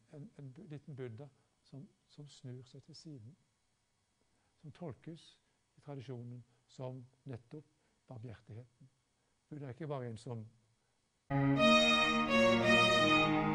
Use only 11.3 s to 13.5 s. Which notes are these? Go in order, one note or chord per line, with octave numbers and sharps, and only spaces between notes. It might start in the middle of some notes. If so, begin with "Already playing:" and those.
Already playing: C#3
D#3 A#3 D#5
A#2 F#3 A#3 C#5
D#5
D#3 G#3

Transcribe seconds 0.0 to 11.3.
en, en liten Buddha som, som snur seg til siden. Som tolkes i tradisjonen som nettopp barmhjertigheten. Buddha er ikke bare en som